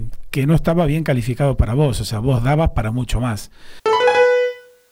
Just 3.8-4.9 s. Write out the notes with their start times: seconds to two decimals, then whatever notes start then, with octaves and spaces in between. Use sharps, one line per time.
3.86 A4
3.93 B5
4.00 B4
4.07 G#5
4.15 B4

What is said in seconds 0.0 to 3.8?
que no estaba bien calificado para vos, o sea, vos dabas para mucho más.